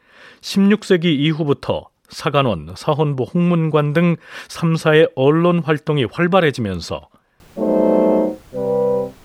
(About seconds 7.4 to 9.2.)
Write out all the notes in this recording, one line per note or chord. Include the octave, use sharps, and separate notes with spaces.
F#3 G3 A3 B3 D#4 C5
C3 G3 B4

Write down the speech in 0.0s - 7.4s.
16세기 이후부터 사관원, 사헌부, 홍문관 등 3사의 언론 활동이 활발해지면서